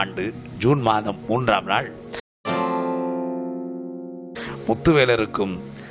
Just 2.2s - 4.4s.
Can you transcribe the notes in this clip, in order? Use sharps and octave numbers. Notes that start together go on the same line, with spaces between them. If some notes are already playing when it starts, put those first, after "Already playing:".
F3 F#3 A3 C4 D5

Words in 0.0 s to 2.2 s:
ஆண்டு ஜூன் மாதம் மூன்றாம் நாள்